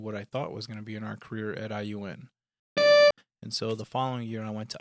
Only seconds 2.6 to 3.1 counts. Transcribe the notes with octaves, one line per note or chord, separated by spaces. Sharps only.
D5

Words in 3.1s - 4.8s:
And so the following year, I went to